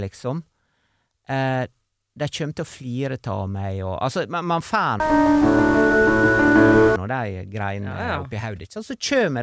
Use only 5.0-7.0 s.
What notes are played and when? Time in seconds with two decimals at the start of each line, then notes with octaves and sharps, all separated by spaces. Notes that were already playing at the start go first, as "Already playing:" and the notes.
Already playing: D#4
5.10 D4
5.26 D4
5.42 A2 F#4
5.58 D4
5.75 A3
5.91 A3
6.07 A2
6.24 A2
6.39 D4
6.55 A2
6.72 A3